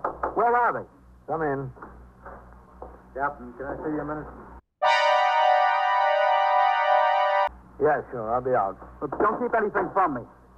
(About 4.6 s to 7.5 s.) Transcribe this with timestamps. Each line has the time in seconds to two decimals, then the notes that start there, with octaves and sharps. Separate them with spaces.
4.81 D5 D#5 F#5 G5 A#5 B5